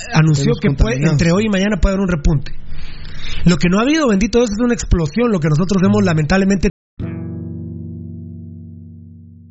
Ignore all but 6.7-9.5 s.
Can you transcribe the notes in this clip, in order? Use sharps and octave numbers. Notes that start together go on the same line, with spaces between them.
F#2 A#2 E3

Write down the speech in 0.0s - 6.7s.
anunció que puede, entre hoy y mañana puede haber un repunte. Lo que no ha habido, bendito Dios, es una explosión, lo que nosotros hemos lamentablemente